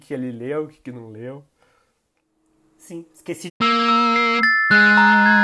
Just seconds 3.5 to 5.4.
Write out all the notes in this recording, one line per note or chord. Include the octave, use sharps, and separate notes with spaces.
A#3 E6
E6
C7
A6
G#3 F#6
A#5
G#6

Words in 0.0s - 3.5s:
que ele leu, o que, que não leu. Sim, esqueci